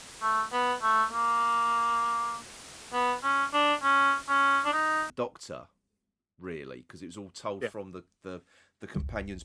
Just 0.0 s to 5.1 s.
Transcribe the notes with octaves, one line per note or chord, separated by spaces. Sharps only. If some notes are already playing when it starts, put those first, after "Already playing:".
A3
B3
A3
A#3
B3
C#4
D4
C#4
C#4
D4
D#4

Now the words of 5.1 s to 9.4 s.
Doctor, really, because it was all told Yeah. from the, the the companion's